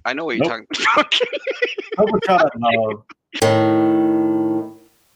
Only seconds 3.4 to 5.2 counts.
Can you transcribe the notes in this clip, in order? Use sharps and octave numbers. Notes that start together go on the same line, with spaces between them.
A2 D#3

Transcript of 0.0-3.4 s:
I know what you're Nope. talking about. Double shot at love